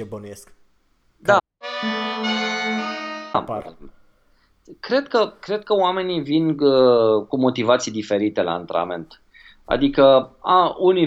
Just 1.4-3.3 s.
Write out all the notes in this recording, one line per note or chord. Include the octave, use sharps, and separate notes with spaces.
B3 D5
A3
F3 F#5
D#4